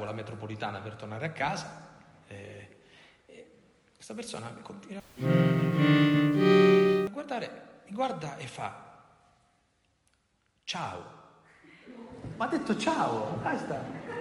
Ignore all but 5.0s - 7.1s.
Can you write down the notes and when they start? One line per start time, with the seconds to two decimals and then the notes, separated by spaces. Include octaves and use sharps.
5.20 C3 D#3 F3
5.73 D3 D#3 D4
6.35 F#3 G4 D#5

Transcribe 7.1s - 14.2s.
a guardare, mi guarda e fa ciao. Ma ha detto ciao, basta.